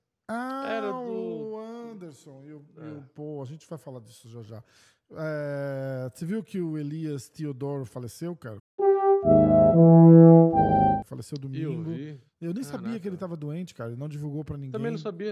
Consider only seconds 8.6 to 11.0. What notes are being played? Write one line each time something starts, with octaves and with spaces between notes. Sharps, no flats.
G4
D#2 G#2 E5
E3
G#1 D#2 G5